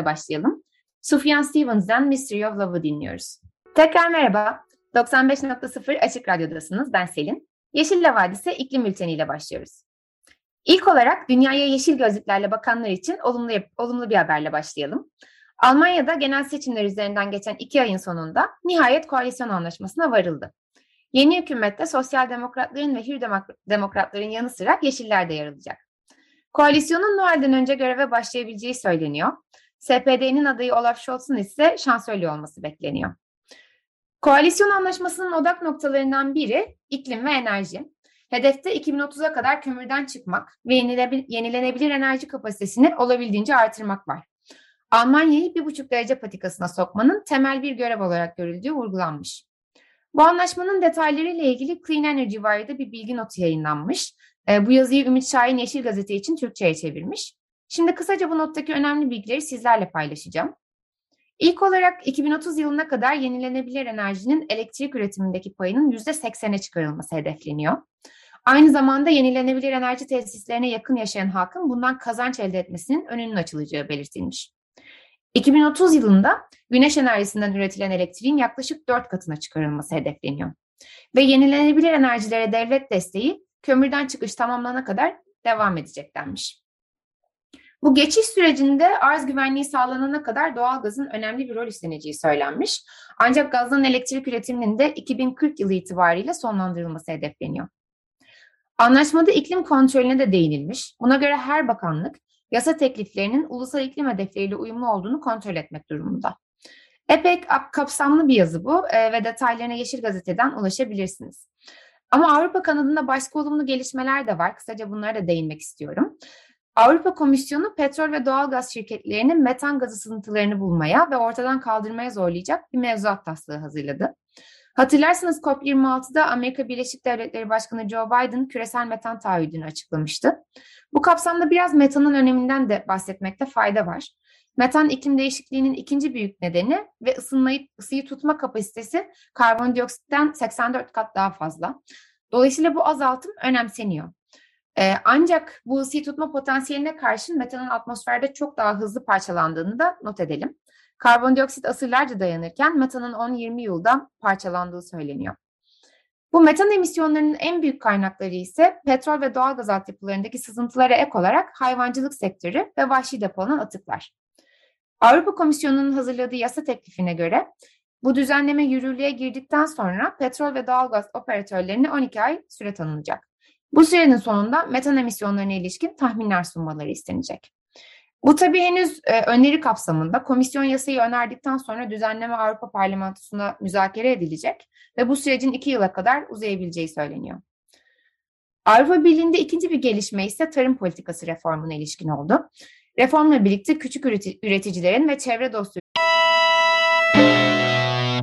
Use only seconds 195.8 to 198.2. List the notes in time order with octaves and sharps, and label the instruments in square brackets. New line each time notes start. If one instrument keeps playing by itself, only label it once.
[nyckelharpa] E5 [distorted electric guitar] B5
[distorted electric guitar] B2 [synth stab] G#3 D4 C5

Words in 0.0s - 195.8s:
başlayalım. Sufyan Stevens'dan Mystery of Love'ı dinliyoruz. Tekrar merhaba. 95.0 Açık Radyo'dasınız. Ben Selin. Yeşil Vadisi iklim bülteniyle başlıyoruz. İlk olarak dünyaya yeşil gözlüklerle bakanlar için olumlu, olumlu bir haberle başlayalım. Almanya'da genel seçimler üzerinden geçen iki ayın sonunda nihayet koalisyon anlaşmasına varıldı. Yeni hükümette sosyal demokratların ve hür demokratların yanı sıra yeşiller de yer alacak. Koalisyonun Noel'den önce göreve başlayabileceği söyleniyor. SPD'nin adayı Olaf Scholz'un ise şansölye olması bekleniyor. Koalisyon anlaşmasının odak noktalarından biri iklim ve enerji. Hedefte 2030'a kadar kömürden çıkmak ve yenilenebilir enerji kapasitesini olabildiğince artırmak var. Almanya'yı bir buçuk derece patikasına sokmanın temel bir görev olarak görüldüğü vurgulanmış. Bu anlaşmanın detaylarıyla ilgili Clean Energy Wire'da bir bilgi notu yayınlanmış. E, bu yazıyı Ümit Şahin Yeşil Gazete için Türkçe'ye çevirmiş. Şimdi kısaca bu nottaki önemli bilgileri sizlerle paylaşacağım. İlk olarak 2030 yılına kadar yenilenebilir enerjinin elektrik üretimindeki payının %80'e çıkarılması hedefleniyor. Aynı zamanda yenilenebilir enerji tesislerine yakın yaşayan halkın bundan kazanç elde etmesinin önünün açılacağı belirtilmiş. 2030 yılında güneş enerjisinden üretilen elektriğin yaklaşık 4 katına çıkarılması hedefleniyor. Ve yenilenebilir enerjilere devlet desteği kömürden çıkış tamamlanana kadar devam edecek denmiş. Bu geçiş sürecinde arz güvenliği sağlanana kadar doğal gazın önemli bir rol üstleneceği söylenmiş. Ancak gazdan elektrik üretiminin de 2040 yılı itibariyle sonlandırılması hedefleniyor. Anlaşmada iklim kontrolüne de değinilmiş. Buna göre her bakanlık yasa tekliflerinin ulusal iklim hedefleriyle uyumlu olduğunu kontrol etmek durumunda. Epey kapsamlı bir yazı bu e, ve detaylarına Yeşil Gazete'den ulaşabilirsiniz. Ama Avrupa kanadında başka olumlu gelişmeler de var. Kısaca bunlara da değinmek istiyorum. Avrupa Komisyonu petrol ve doğal gaz şirketlerinin metan gazı sızıntılarını bulmaya ve ortadan kaldırmaya zorlayacak bir mevzuat taslağı hazırladı. Hatırlarsanız COP26'da Amerika Birleşik Devletleri Başkanı Joe Biden küresel metan taahhüdünü açıklamıştı. Bu kapsamda biraz metanın öneminden de bahsetmekte fayda var. Metan iklim değişikliğinin ikinci büyük nedeni ve ısınmayı, ısıyı tutma kapasitesi karbondioksitten 84 kat daha fazla. Dolayısıyla bu azaltım önemseniyor. Ee, ancak bu ısıyı tutma potansiyeline karşın metanın atmosferde çok daha hızlı parçalandığını da not edelim. Karbondioksit asırlarca dayanırken metanın 10-20 yılda parçalandığı söyleniyor. Bu metan emisyonlarının en büyük kaynakları ise petrol ve doğal gaz altyapılarındaki sızıntılara ek olarak hayvancılık sektörü ve vahşi depolanan atıklar. Avrupa Komisyonu'nun hazırladığı yasa teklifine göre bu düzenleme yürürlüğe girdikten sonra petrol ve doğal gaz operatörlerine 12 ay süre tanınacak. Bu sürenin sonunda metan emisyonlarına ilişkin tahminler sunmaları istenecek. Bu tabii henüz e, öneri kapsamında komisyon yasayı önerdikten sonra düzenleme Avrupa Parlamentosu'nda müzakere edilecek ve bu sürecin iki yıla kadar uzayabileceği söyleniyor. Avrupa Birliği'nde ikinci bir gelişme ise tarım politikası reformuna ilişkin oldu. Reformla birlikte küçük üreticilerin ve çevre dostu